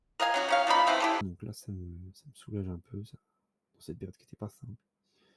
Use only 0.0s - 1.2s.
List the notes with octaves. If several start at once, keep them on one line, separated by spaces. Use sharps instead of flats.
A#4 D#5 F5 G#5
F#3 C#4 F#4
D#3 C#4 F5
F3 A#3 D#4 B5
A3 C4 E4 B4
E4 G4 A4